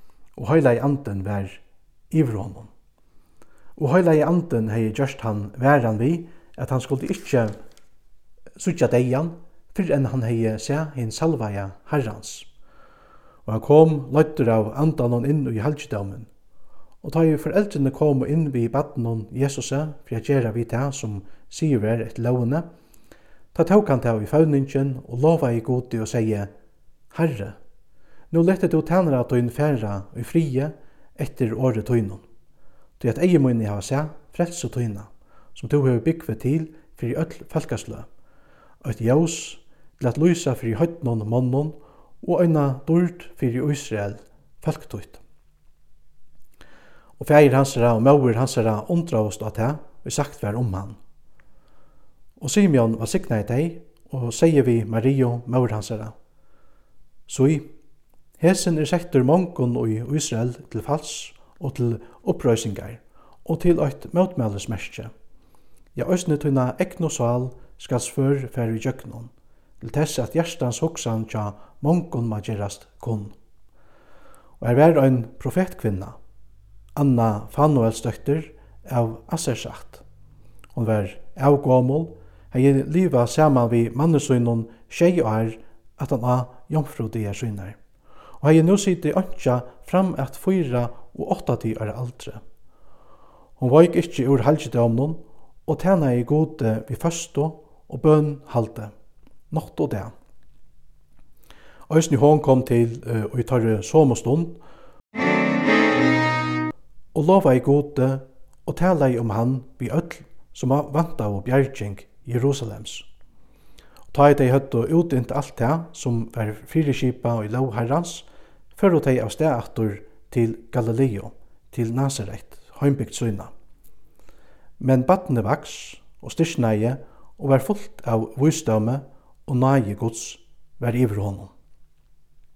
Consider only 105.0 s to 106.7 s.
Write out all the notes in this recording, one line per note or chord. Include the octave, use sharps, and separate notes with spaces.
D#3 F#3 A3 C4 D4
A3 C4 C#4 D#4 G#4 A4
B2 D#4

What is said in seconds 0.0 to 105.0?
Og høyla i anden var ivr honom. Og høyla i anden hei gjørst han væran vi, at han skulle ikkje sutja deian, fyrir enn han hei se hinn salvaja herrans. Og han kom løytter av andanon inn i halvdømmen, Og ta i foreldrene kom inn vi baden om Jesus for jeg gjør vi det som sier vi er et lovende, ta tok han til i fauningen og lova i godi og å sige, Herre, nå lette du tænere at hun færa og frie etter året tøynen. Du at eie munni hava seg, frelse tøyna, som du hever byggve til fyrir öll falkaslø, og et jaus til at lysa fyrir høytnon og mannon, og øyna dord fyrir Israel, falktøyt og feir hansara og mauer hansara undraost at det, og sagt vær om han. Og Simeon var sikna i deg, og sier vi Mario mauer hansara. Så i, hesen er sektor mongon i Israel til fals og til opprøysingar, og til eit møtmælesmerskje. Ja, òsne tøyna ekno sal skal svør fer i jøknon, til tess at hjertans hoksan tja mongon ma gerast kun. Og er vær ein profetkvinna, Anna Fannuelsdøkter av Assersagt. Hon var avgåmål, hei liva saman vi mannesøynon tjei år at han av er synar. Og hei nu sitte ønskja fram at fyra og åtta ti er aldre. Hon var ikkje ur halvgjødomnun og tæna i gode vi føsto og bøn halde, natt og det. Øysni hon kom til uh, og i tarre somostund